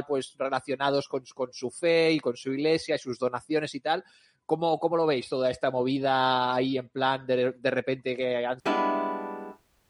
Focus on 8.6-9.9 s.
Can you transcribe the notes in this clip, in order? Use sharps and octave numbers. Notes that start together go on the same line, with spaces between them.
G3 G#3 B3 D4 E4